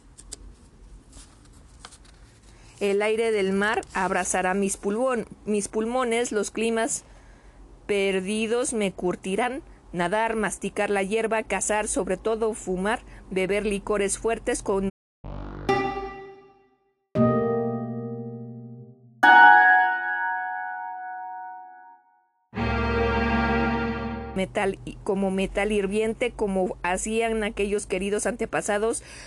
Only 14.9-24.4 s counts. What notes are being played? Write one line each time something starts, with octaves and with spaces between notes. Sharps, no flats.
G1
G4
B2 A3 A#3 G4 D#5
F#5 G#5 A#5
C#2 A2 A#3 G4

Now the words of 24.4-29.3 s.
metal, como metal hirviente, como hacían aquellos queridos antepasados